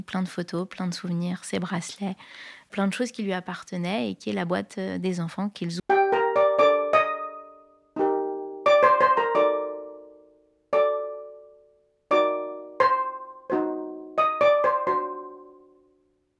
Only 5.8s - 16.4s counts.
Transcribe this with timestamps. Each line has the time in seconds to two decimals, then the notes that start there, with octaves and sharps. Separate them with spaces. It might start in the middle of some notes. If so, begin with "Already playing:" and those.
5.89 G4 G5
6.12 A#4 A#5
6.36 D5 D6
6.59 D4 A4 C5 D5 D6
6.93 D#5 D#6
7.96 D#4 G4 A#4
8.66 D5 D6
8.83 C5 C6
9.01 C5 C6
9.17 A#4 A#5
9.35 D#4 F#4 A4 C5 D5 D6
10.73 F#4 A4 C5 D5 D6
12.11 D#4 F#4 A#4 D5 D6
12.80 C5 C6
13.50 D#4 F#4 C5
14.18 D#5 D#6
14.41 D5 D6
14.64 C5 C6
14.87 D4 F#4 C5 C6